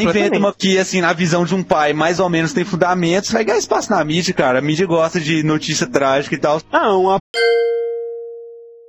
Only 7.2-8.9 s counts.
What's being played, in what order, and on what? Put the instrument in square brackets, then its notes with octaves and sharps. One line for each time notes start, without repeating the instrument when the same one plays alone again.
[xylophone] A#4 F5 G6 G7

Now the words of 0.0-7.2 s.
inventa uma que, assim, na visão de um pai, mais ou menos tem fundamentos, vai ganhar espaço na mídia, cara. A mídia gosta de notícia trágica e tal. Ah, uma